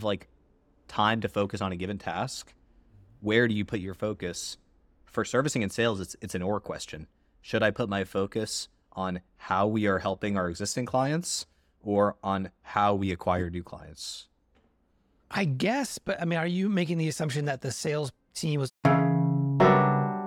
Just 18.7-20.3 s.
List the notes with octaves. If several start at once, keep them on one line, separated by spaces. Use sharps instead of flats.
C#3 E3 E5 F5
F#3 G3 D4 F#4 A#4 B4 E5 A#5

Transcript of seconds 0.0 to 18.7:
like time to focus on a given task. Where do you put your focus? For servicing and sales, it's it's an or question. Should I put my focus on how we are helping our existing clients or on how we acquire new clients? I guess, but I mean, are you making the assumption that the sales team was